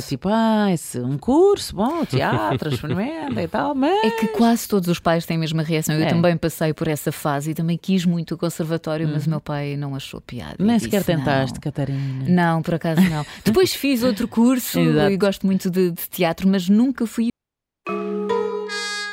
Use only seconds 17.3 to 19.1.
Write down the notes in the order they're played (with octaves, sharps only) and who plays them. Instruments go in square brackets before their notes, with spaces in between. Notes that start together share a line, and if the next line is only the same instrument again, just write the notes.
[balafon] G3 F4 [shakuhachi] G#4
[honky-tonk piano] A#4 [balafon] B5
[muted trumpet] G#4